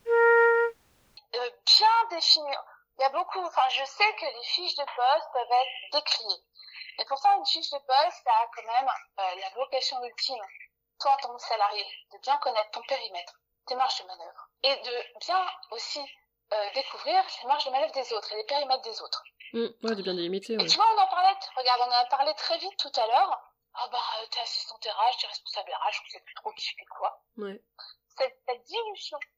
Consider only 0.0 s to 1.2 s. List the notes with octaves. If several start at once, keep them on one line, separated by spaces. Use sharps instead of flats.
A#4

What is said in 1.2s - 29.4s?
euh, bien définir. Il y a beaucoup, enfin, je sais que les fiches de poste peuvent être décriées. Mais pourtant, une fiche de poste, ça a quand même euh, la vocation ultime, toi en tant que salarié, de bien connaître ton périmètre, tes marges de manœuvre, et de bien aussi euh, découvrir les marges de manœuvre des autres et les périmètres des autres. Mmh, ouais, de bien délimiter. Et tu vois, on en parlait, regarde, on en a parlé très vite tout à l'heure. Ah bah, euh, t'es assistante RH, t'es responsable RH, on sait plus trop qui fait quoi. Ouais. Cette, cette dilution